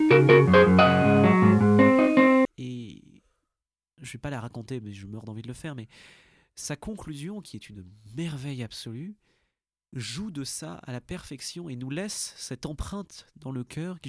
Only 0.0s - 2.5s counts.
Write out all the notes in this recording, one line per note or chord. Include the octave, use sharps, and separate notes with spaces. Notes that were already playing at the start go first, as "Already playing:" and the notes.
Already playing: D#4
C#3 F#4 A#4
C#3 F#4 A#4
F#2
G#4 C5
F#2
D#5 F#5
C#3
G#2
F#3
G#2
G#2
C4
D#4
C4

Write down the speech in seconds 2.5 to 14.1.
Et je ne vais pas la raconter, mais je meurs d'envie de le faire. Mais sa conclusion, qui est une merveille absolue, joue de ça à la perfection et nous laisse cette empreinte dans le cœur qui,